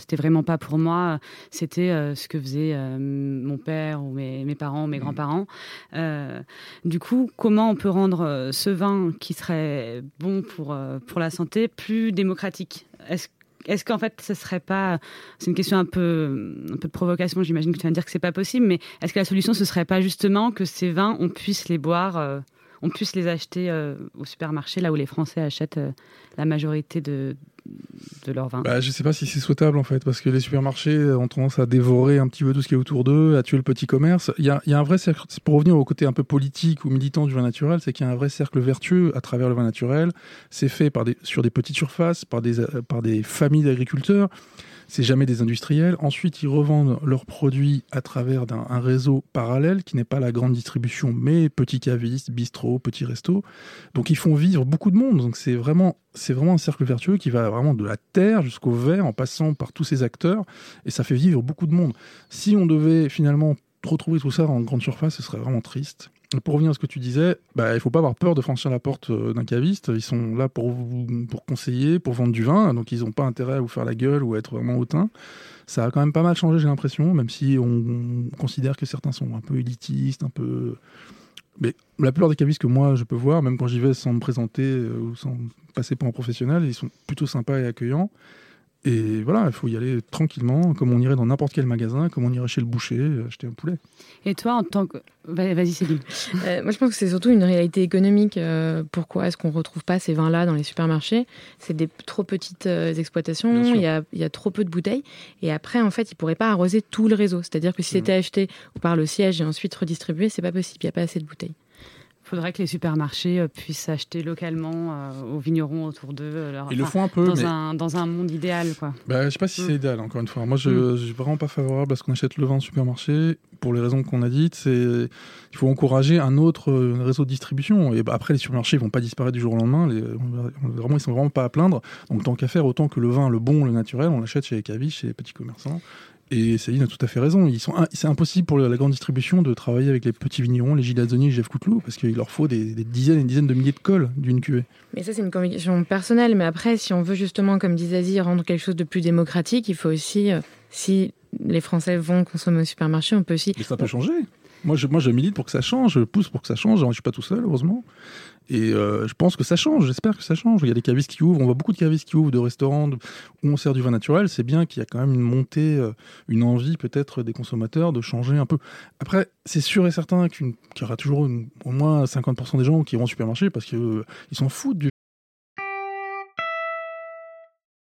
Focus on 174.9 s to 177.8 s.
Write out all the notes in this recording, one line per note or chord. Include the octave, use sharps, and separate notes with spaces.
G4
E5